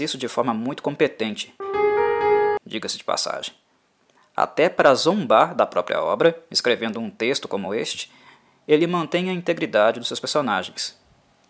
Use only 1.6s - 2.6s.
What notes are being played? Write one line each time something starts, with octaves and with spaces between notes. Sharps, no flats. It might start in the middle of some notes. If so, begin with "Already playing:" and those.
Already playing: G4
G#4
A#4
G#4